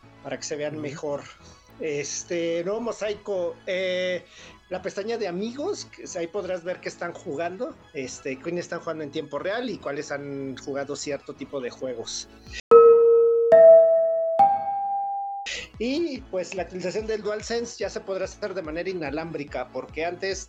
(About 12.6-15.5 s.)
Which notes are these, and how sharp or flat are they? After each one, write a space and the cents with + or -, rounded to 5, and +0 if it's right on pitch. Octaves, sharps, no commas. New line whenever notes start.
A#4 -10
E5 -5
G5 +25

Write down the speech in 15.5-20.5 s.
Y pues la actualización del DualSense ya se podrá hacer de manera inalámbrica, porque antes